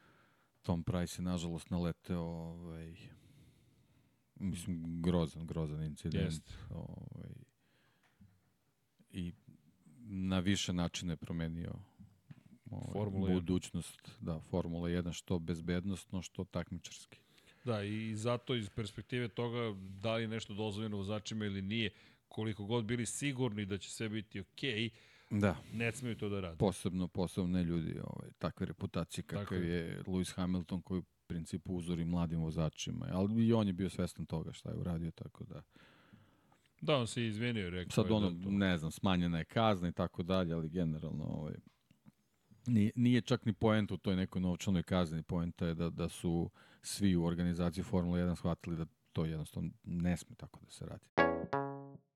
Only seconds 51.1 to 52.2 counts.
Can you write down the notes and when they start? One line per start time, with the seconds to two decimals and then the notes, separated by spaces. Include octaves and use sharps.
51.18 E2 C#4 C#5
51.53 C#3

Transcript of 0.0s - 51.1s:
Tom Price je nažalost naleteo ovaj, mislim, grozan, grozan incident. Jeste. Ovaj, I na više načina je promenio ovaj, Formula 1. budućnost, da, Formula 1, što bezbednostno, što takmičarski. Da, i zato iz perspektive toga da li je nešto dozvoljeno vozačima ili nije, koliko god bili sigurni da će sve biti okej, Da, ne smeju to da rade. posebno, posebno ne ljudi ovaj, takve reputacije Tako kakav je. je Lewis Hamilton koji u principu uzori mladim vozačima, ali i on je bio svestan toga šta je uradio, tako da Da, on se izvinio, rekao sad je ono, da to... ne znam, smanjena je kazna i tako dalje, ali generalno ovaj, Nije, nije čak ni poent u toj nekoj novčanoj kazni. Poenta je da, da su svi u organizaciji Formula 1 shvatili da to jednostavno ne sme tako da se radi.